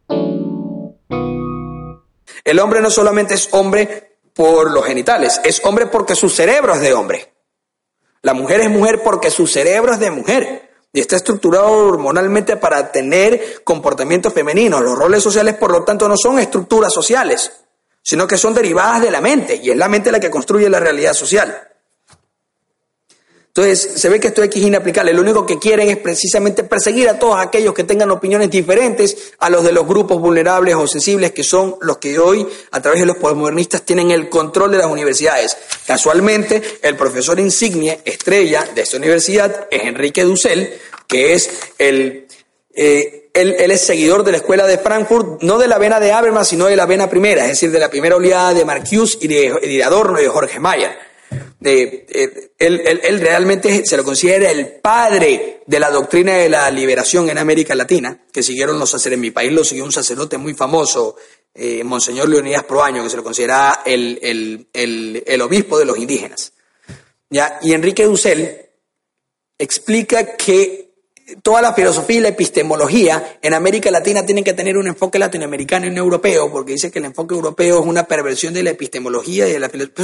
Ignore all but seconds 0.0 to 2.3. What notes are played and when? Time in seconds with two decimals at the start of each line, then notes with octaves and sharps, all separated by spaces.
0.10 E3 F#3 A3 C#4 D4 E4
1.10 B1 D#3 B3 F4 C#6 D#6